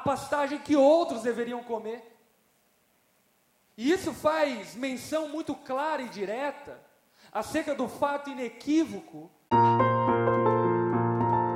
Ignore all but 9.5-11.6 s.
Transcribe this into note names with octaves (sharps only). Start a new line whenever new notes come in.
A#2 A#4 A#5
A#2 C5 C6
A#2 A#4 A#5
C5 C6
A#2
A4 A5
F3
A#2
A#2 A#5
A5